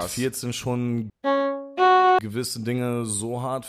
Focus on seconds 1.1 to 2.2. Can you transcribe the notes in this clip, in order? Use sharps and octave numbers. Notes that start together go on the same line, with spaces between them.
C#4
F#4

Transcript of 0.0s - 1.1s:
krass. 14 schon